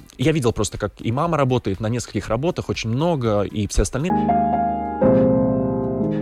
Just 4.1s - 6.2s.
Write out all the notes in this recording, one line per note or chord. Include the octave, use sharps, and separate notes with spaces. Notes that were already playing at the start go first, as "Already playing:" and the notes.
Already playing: D#2 D#3 G#3 G#5
F5
F5
C2 A#2 F3 G#3 C5
D#3 G#3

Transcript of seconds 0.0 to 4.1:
я видел просто, как и мама работает на нескольких работах, очень много, и все остальные,